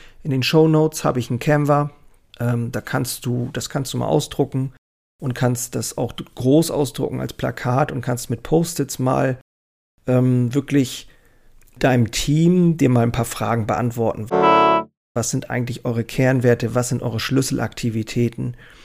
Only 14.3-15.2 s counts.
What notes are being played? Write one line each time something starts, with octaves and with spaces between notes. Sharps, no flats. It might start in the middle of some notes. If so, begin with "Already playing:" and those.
Already playing: F#2 D3 F#3 A3 D4
E4